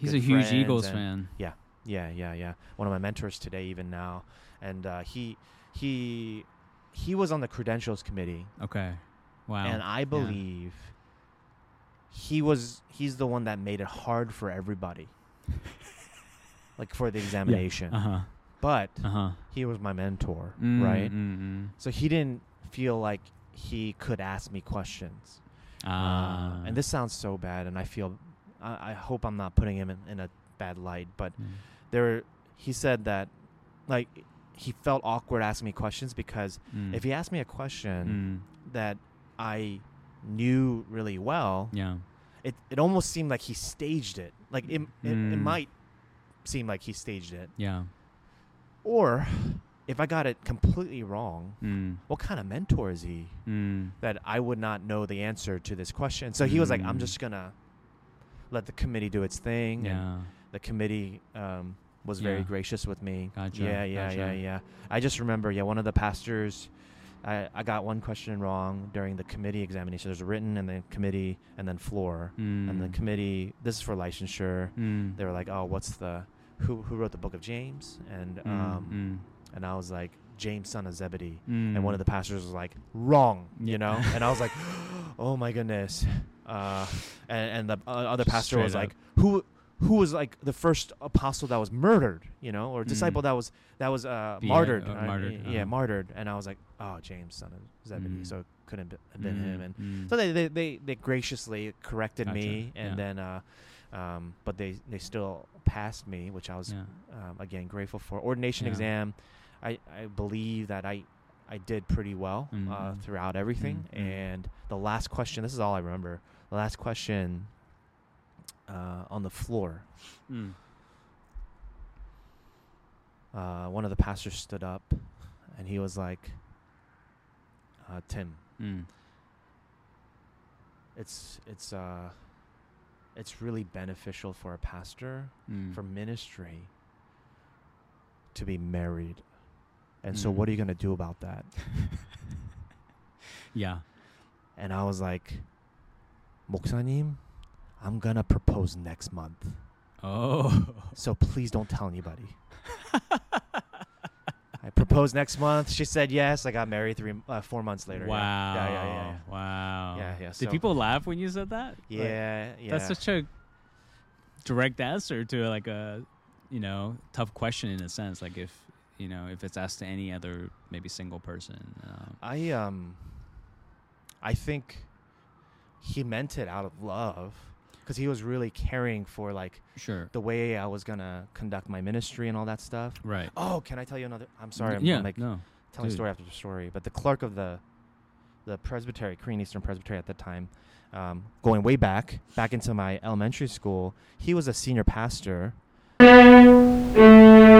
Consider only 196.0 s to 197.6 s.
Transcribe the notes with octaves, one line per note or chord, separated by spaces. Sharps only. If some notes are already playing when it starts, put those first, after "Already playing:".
Already playing: B3
A3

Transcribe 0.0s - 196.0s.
He's a huge Eagles and- fan. Yeah, yeah, yeah, yeah. One of my mentors today, even now, and uh, he he he was on the credentials committee, Okay. Wow. and I Yeah. He was he's the one that made it hard for everybody, like for the examination. Uh huh. But Uh huh. he was my mentor, Mm, right? Mm, mm. So he didn't feel like he could ask me questions. Ah. Uh, and this sounds so bad, and I feel I, I hope I'm not putting him in, in a bad light, but Mm. there he said that like he felt awkward asking me questions because Mm. if he asked me a question Mm. that I knew really well, Yeah. it it almost seemed like he staged it. Like it it, it Mm. might seem like he staged it, Yeah. or if I got it completely wrong, Mm. what kind of mentor is he Mm. that I would not know the answer to this question? So he was like, I'm Mm. just gonna let the committee do its thing. and Yeah. the committee um, was very Yeah. gracious with me. Gotcha, Yeah, yeah, gotcha. yeah, yeah. I just remember, yeah, one of the pastors, I, I got one question wrong during the committee examination. There's a written and then committee and then floor. And the Mm. committee, this is for licensure. Mm. They were like, oh, what's the, who, who wrote the book of James? And, Mm, um, and I was like, James, son of Zebedee. mm. And one of the pastors was like, wrong, Yeah. you know? and I was like, oh my goodness. Uh, and, and the uh, other pastor was Straight like, who, who was like the first apostle that was murdered, you know, or disciple Mm. that was that was uh, Be- martyred, uh, uh, martyred, yeah, uh-huh. martyred, and I was like, oh, James, son of Zebedee, Mm. so it couldn't have been him, and Mm. so they, they, they, they graciously corrected me, and yeah. then, uh, um, but they, they still passed me, which I was Yeah. um, again grateful for. Ordination Yeah. exam, I, I believe that I I did pretty well uh, Mhm. throughout everything. Mhm. And the last question, this is all I remember. The last question uh, on the floor, Mm. uh, one of the pastors stood up, and he was like, uh, "Tim, Mm. it's it's uh, it's really beneficial for a pastor Mm. for ministry to be married." And so, Mm. what are you going to do about that? yeah. And I was like, 목사님, I'm gonna propose next month. Oh. So please don't tell anybody. I proposed next month. She said yes. I got married three, uh, four months later. Wow. Yeah, yeah, yeah, Wow. Yeah, yeah, Did so- people laugh when you said that? yeah. Like, Yeah, yeah. That's such a direct answer to like a, you know, tough question in a sense. Like if, you know, if it's asked to any other maybe single person. Um, I um, I think he meant it out of love because he was really caring for like sure. the way I was gonna conduct my ministry and all that stuff. Right. Oh, can I tell you another? I'm sorry. I'm, yeah. I'm like no. telling Dude. story after story, but the clerk of the the presbytery, Korean Eastern Presbytery at the time, um, going way back, back into my elementary school, he was a senior pastor